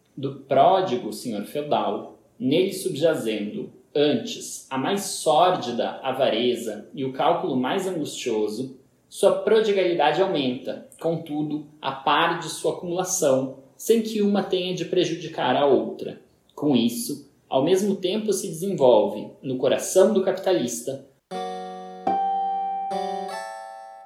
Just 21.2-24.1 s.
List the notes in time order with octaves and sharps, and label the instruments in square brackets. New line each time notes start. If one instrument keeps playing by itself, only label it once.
[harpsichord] F#3 A#3
[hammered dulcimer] G5
[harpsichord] F#3 G3
C#5 E5 A5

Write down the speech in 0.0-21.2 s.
do pródigo senhor feudal, nele subjazendo antes a mais sórdida avareza e o cálculo mais angustioso, sua prodigalidade aumenta, contudo, a par de sua acumulação, sem que uma tenha de prejudicar a outra. Com isso, ao mesmo tempo se desenvolve, no coração do capitalista,